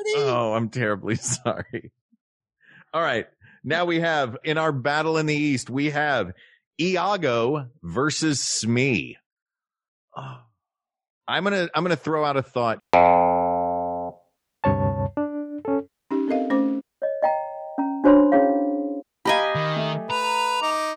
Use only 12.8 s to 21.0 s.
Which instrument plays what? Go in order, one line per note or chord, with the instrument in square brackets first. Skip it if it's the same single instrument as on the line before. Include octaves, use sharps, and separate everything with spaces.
[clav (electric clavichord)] F2
[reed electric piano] D2 G2 C3 C#5 A5
D4
C#4 A4
[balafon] C#4 D#4 G4
C4 A4 A#4 D#5 F5
A3 C#4 C5 D6
[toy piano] C#5 D#5
D#5 G5 A#5
C#4 A#5
D4 F#4 C5 C#5 B5 C6
C#4 E4 G#4 C#5 F5
[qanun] G4 D#5 G#5 [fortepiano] F5 A#5 B5
[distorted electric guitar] D#3
[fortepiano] A3
[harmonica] B4 [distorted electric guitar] A#5
[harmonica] D#4 D6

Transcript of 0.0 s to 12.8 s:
Oh, I'm terribly sorry. All right. Now we have in our battle in the East, we have Iago versus Smee. Oh. I'm going to, I'm going to throw out a thought